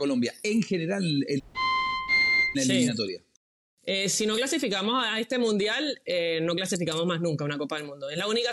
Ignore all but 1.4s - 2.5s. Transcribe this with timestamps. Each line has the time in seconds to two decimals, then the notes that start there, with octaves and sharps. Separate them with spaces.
1.57 C6
2.10 C7